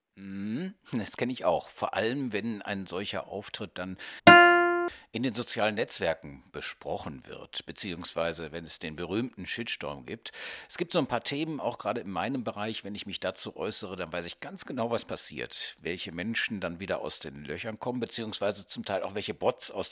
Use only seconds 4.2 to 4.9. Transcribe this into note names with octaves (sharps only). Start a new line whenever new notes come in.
F4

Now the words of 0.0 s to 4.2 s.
Mhm, das kenne ich auch. Vor allem, wenn ein solcher Auftritt dann